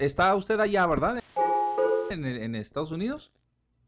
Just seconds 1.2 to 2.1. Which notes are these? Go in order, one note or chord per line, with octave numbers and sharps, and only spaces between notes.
F4 G#4 C5 G#5
F4 A4 C5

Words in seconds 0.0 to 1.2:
¿Está usted allá, verdad?